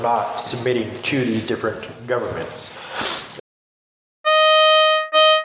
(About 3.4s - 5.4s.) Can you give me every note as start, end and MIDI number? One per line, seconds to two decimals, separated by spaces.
4.26 5.04 75
5.14 5.37 75